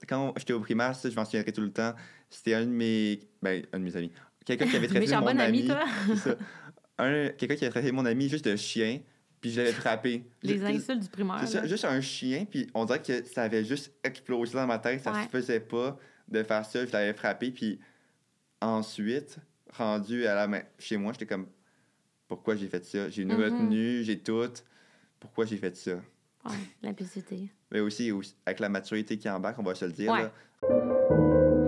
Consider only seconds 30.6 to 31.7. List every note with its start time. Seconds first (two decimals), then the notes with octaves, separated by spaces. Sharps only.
30.63 C5
30.69 B3 D5
30.90 C5
31.10 D#2 B4
31.31 C5
31.51 B3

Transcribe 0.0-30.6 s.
Quand j'étais au primaire, ça, je m'en souviendrai tout le temps. C'était un de mes. Ben, un de mes amis. Quelqu'un qui avait traité mon bon ami. toi. Quelqu'un qui avait traité mon ami juste de chien puis je l'avais frappé. Les insultes du primaire. Juste un chien, puis on dirait que ça avait juste explosé dans ma tête, ça se faisait pas de faire ça, je l'avais frappé, puis ensuite, rendu à la main, chez moi, j'étais comme, pourquoi j'ai fait ça? J'ai une mm-hmm. retenue, j'ai tout, pourquoi j'ai fait ça? Ouais, l'impulsivité. Mais aussi, avec la maturité qui embarque, on va se le dire, là,